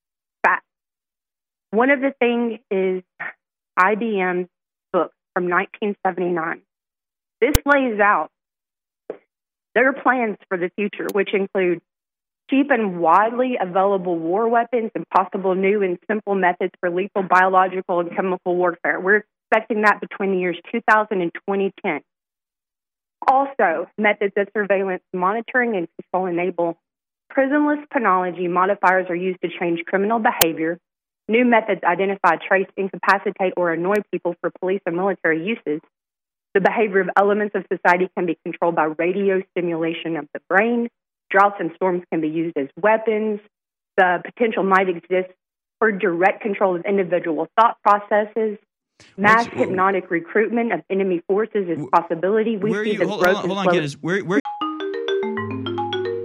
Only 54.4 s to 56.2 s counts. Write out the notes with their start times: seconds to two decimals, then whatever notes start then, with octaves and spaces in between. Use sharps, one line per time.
54.45 G#5
54.61 D#4
54.80 G4
54.94 A#4
55.08 G4
55.23 A3
55.37 G#2
55.51 C4
55.66 F4
55.78 G#5
55.93 F#4
56.05 A#4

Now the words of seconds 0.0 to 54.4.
fact. One of the things is IBM's book from 1979. This lays out their plans for the future, which include cheap and widely available war weapons and possible new and simple methods for lethal biological and chemical warfare. We're expecting that between the years 2000 and 2010. Also, methods of surveillance, monitoring, and control enable prisonless penology modifiers are used to change criminal behavior. New methods identify, trace, incapacitate, or annoy people for police and military uses. The behavior of elements of society can be controlled by radio stimulation of the brain. Droughts and storms can be used as weapons. The potential might exist for direct control of individual thought processes. Mass What's- hypnotic recruitment of enemy forces is a possibility. We see you the hold, growth hold on, hold on slow- Candace where, where are